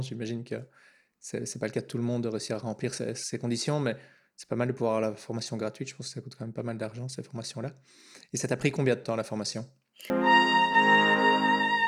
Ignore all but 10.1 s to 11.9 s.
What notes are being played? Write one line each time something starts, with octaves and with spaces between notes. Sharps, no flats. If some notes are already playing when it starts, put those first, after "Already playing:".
Already playing: F3 G#3 C4
A#5
D#3 G#3 C4 A#5
A#5